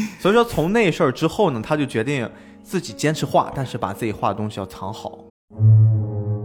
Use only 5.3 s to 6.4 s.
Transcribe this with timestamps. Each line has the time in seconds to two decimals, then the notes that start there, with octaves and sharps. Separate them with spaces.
5.55 A2
5.97 G#2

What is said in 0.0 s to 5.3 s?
所以说从那事儿之后呢，他就决定自己坚持画，但是把自己画的东西要藏好。